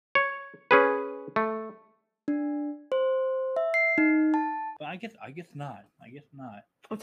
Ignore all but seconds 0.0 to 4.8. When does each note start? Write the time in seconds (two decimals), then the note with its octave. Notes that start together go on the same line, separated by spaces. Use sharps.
0.15 C#5
0.71 C#4 G#4 B4
1.36 A3
2.28 D4
2.92 C5
3.56 E5
3.74 C7
3.98 D#4
4.34 A5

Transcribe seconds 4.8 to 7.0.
but I guess I guess not. I guess not. It's